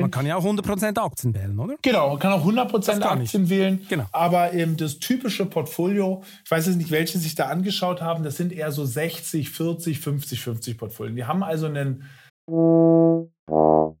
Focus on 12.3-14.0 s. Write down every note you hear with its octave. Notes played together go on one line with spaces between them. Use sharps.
E3
D#2